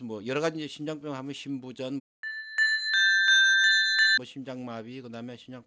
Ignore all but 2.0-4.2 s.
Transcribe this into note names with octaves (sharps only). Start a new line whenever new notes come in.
A6
A6
G6
G6
A6
A6